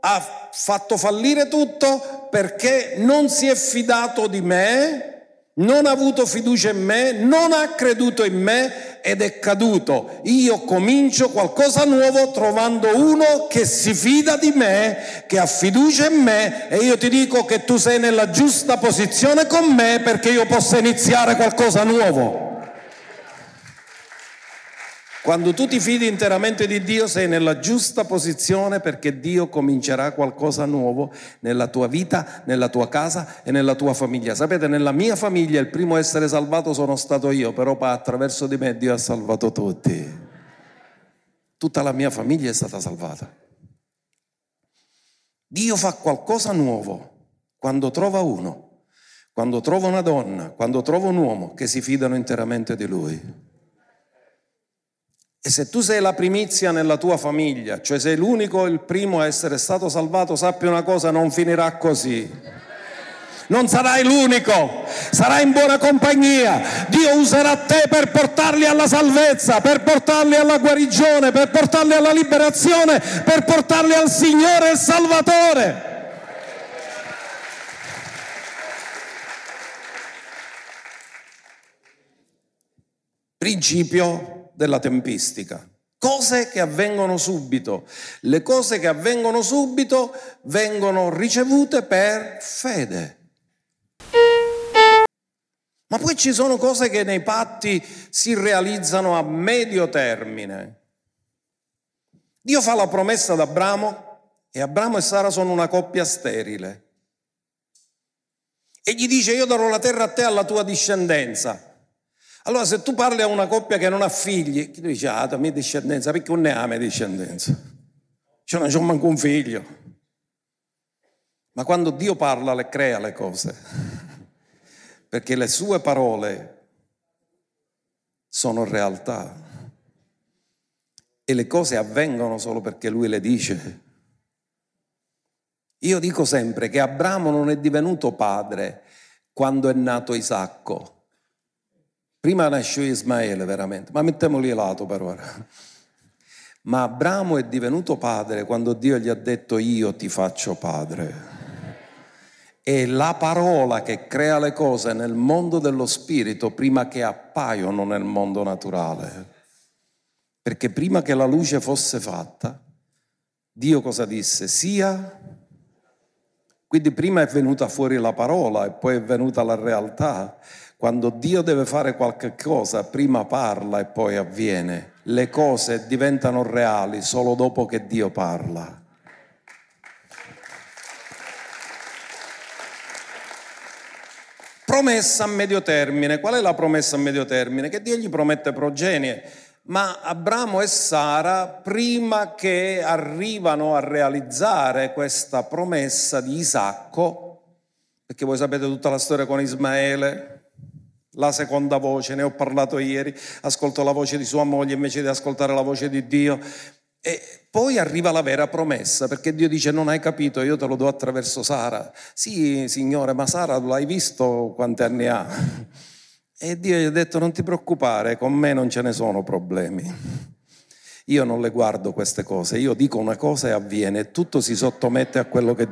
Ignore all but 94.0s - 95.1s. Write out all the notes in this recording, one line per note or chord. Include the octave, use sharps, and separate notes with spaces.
A#4
A4